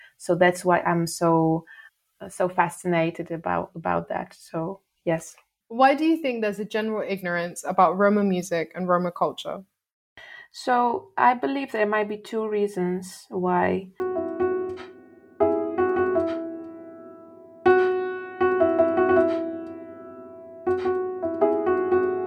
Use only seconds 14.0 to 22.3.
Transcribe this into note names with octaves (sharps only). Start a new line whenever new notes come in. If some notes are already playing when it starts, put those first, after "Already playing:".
Already playing: F#4
E4
F#4
E4 G#4
F#4
F#4
E4
F#4
F#4
E4
E4
F#4
F#4
E4
F#4
F#4
E4
E4 G#4
F#4
F#4